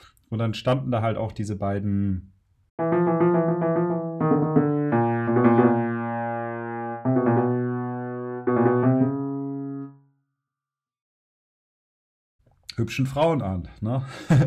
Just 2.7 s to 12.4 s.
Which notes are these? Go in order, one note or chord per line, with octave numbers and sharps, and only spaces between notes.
E3
F3
E3
F3
E3
F3
E3
F3
E3
D#3
D3
D#3
D3
A#2
A#2
B2
A#2
B2
A#2
C3
B2
A#2
B2
B2
A#2
B2
C3
C#3